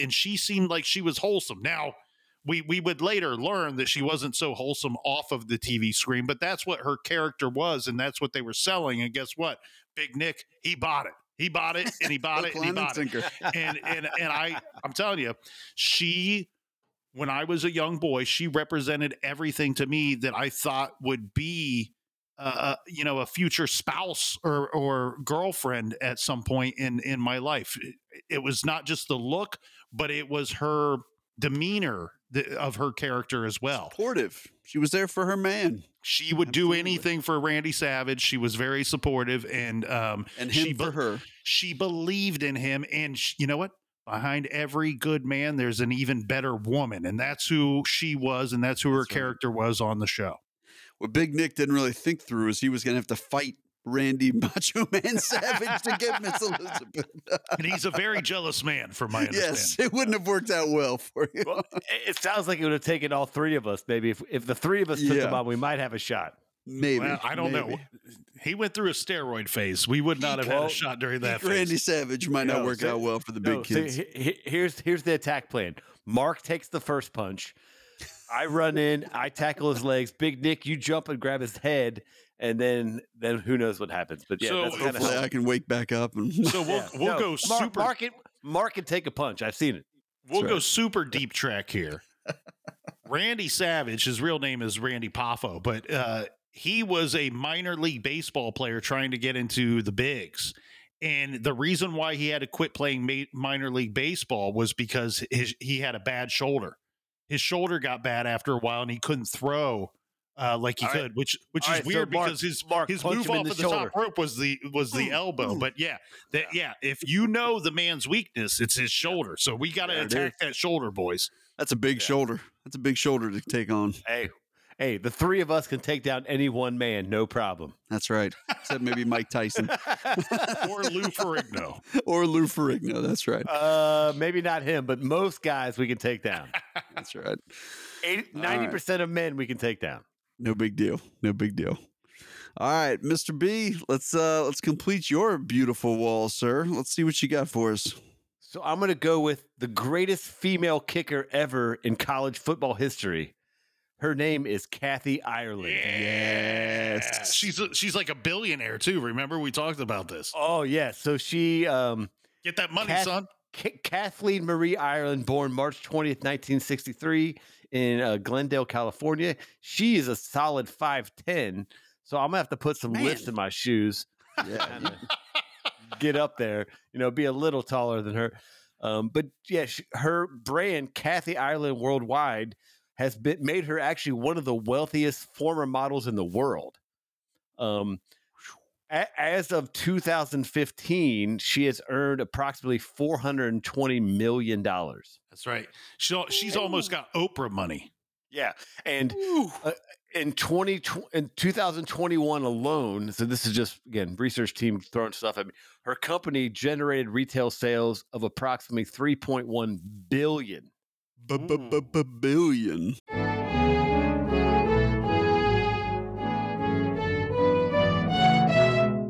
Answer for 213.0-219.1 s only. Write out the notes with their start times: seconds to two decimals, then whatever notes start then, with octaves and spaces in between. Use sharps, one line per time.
213.12 G#1 G#2 E3 B3 D4 A4
213.50 D2 C#3 E3 B3 G#4
213.88 D2 C#3 G#3 D4
214.27 C#2 C#3 F#3 A3 G#4
214.65 B1 A2 E3 A3 A4
215.04 G#1 F#2 E3 B3 G#4
215.42 A1 G#2 F#3
215.81 G#1 G#2 F#3
216.20 A2 E3 B3 D4 G#4
216.58 G#1 F#2 E3 A3 C#4 G#4
216.97 G#1 F#2 D3 A4
217.35 F#2 E3 B3 D4 B4
217.73 G#1 F#2 E3 G#3 B3 D5
218.12 D2 C#3 E3 A3 F#5
218.50 C#2 B2 G#3 E5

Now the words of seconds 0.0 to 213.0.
and she seemed like she was wholesome. Now we we would later learn that she wasn't so wholesome off of the TV screen but that's what her character was and that's what they were selling and guess what? Big nick he bought it. He bought it and he bought it and he bought it. And and and I I'm telling you, she when I was a young boy, she represented everything to me that I thought would be uh, you know, a future spouse or or girlfriend at some point in in my life. It, was not just the look, but it was her demeanor the, of her character as well. Supportive. She was there for her man She would do anything for Randy Savage. She was very supportive, and um, and she him for her. she believed in him. And sh- you know what? Behind every good man, there's an even better woman, and that's who she was, and that's who her That's right. character was on the show. What Big Nick didn't really think through is he was going to have to fight Randy Macho Man Savage to get Miss Elizabeth. And he's a very jealous man, from my understanding. yes, it wouldn't have worked out well for you. Well, it it sounds like it would have taken all three of us. Maybe if if the three of us took Yeah. him on, we might have a shot. Maybe. Well, I don't know. He went through a steroid phase. We would not have had a shot during that phase. Randy Savage might not No, work so- out well for the big No, so kids. he- he- here's here's the attack plan. Mark takes the first punch. I run in, I tackle his legs. Big Nick, you jump and grab his head, and then then who knows what happens? But yeah, So that's Hopefully, I can wake back up and So we'll we'll go Mark, super Mark can, Mark can take a punch. I've seen it. we'll That's go right. super deep track here. Randy Savage, his real name is Randy Poffo, but uh, he was a minor league baseball player trying to get into the bigs. And the reason why he had to quit playing ma- minor league baseball was because his, he had a bad shoulder. His shoulder got bad after a while, and he couldn't throw uh, like he All right. could, which which All is right, so weird Mark- because his Mark, his move him off the of the shoulder. top rope was the was the elbow. But yeah, that yeah, if you know the man's weakness, it's his shoulder. So we got to attack that shoulder, boys. that's a big Yeah. shoulder. That's a big shoulder to take on. Hey, hey, the three of us can take down any one man, no problem. That's right. Except maybe Mike Tyson or Lou Ferrigno. or Lou Ferrigno. That's right. uh, maybe not him, but most guys we can take down. That's right. 90 percent of men we can take down. No big deal. No big deal. All right, Mr. B, let's uh let's complete your beautiful wall, sir. Let's see what you got for us. So I'm going to go with the greatest female kicker ever in college football history. Her name is Kathy Ireland. Yes. she's a, she's like a billionaire too. Remember we talked about this. Oh yeah, so she um Get that money, Kath- son. K- Kathleen Marie Ireland, born March 20th, 1963, in uh, Glendale, California. She is a solid 5'10. So I'm going to have to put some Man. lifts in my shoes, Yeah. get up there, you know, be a little taller than her. Um, but yeah, she, her brand, Kathy Ireland Worldwide, has been made her actually one of the wealthiest former models in the world. Um, a- as of 2015, she has earned approximately 420 million dollars. That's right. She, she's almost got Oprah money. Yeah, and uh, in 20 in 2021 alone, so this is just again research team throwing stuff at me. Her company generated retail sales of approximately 3.1 billion Billion.